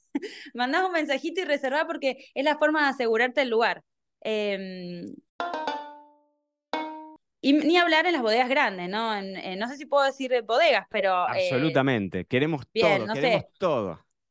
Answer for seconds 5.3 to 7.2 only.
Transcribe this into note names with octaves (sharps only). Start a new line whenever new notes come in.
F4
D#4
D4
D#4